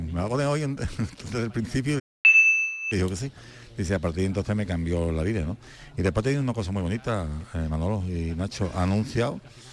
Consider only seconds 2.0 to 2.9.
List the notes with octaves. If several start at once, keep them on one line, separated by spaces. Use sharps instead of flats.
E7